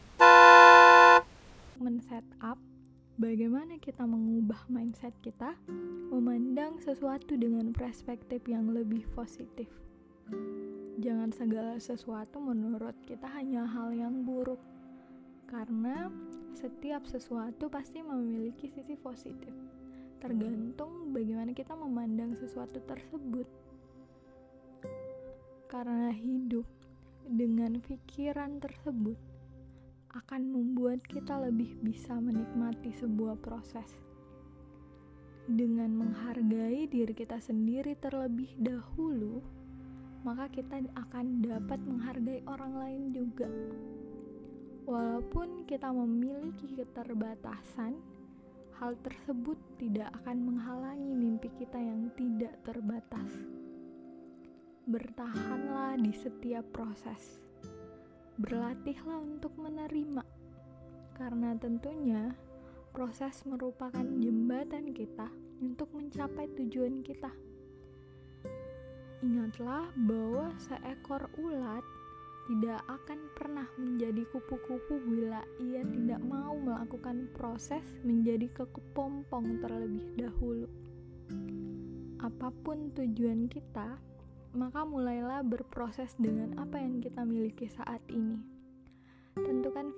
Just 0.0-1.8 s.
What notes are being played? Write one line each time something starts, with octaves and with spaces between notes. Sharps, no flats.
F4 B4 A5